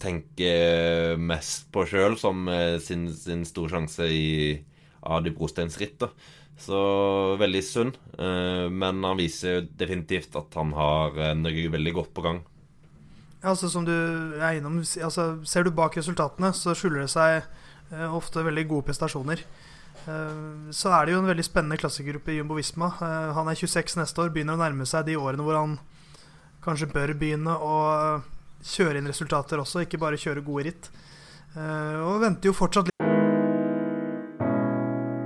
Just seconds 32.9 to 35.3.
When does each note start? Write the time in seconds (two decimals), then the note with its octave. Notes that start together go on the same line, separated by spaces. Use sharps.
33.00 D#3 G#3 B3 E4
34.40 B2 G#3 C#4 E4